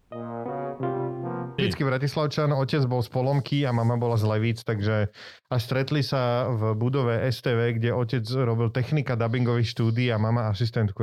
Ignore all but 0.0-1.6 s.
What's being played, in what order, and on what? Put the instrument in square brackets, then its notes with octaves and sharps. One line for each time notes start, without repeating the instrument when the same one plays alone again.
[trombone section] A#2 [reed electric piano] D#5
[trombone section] C#3 [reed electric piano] B3 F#4
[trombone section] G#1 G3 [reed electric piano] C3 F4
[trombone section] F3 A#3 B3